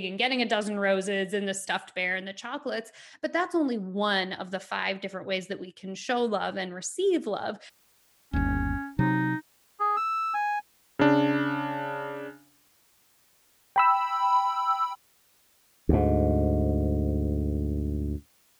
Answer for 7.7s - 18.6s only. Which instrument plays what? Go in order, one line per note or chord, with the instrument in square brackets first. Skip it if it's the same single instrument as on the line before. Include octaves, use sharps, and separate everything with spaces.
[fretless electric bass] G1 D#2 [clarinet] C#4
[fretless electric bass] C3 F#3 [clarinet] D#4
[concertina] G#4
E6
G#5
[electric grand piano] C#3 D4
[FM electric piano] G5 B5 E6
[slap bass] D2 G#2